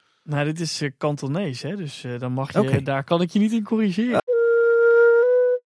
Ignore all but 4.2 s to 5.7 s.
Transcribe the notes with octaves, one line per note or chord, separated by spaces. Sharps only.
B4
A#4
B4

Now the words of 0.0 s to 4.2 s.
Nou, dit is uh, Kantonees, hè? dus uh, dan mag je, daar kan ik je niet in corrigeren.